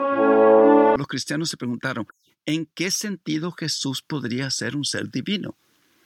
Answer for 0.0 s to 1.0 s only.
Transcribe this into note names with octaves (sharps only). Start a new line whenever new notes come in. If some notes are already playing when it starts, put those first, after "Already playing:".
Already playing: C#4
A2
D4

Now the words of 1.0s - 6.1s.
los cristianos se preguntaron, ¿en qué sentido Jesús podría ser un ser divino?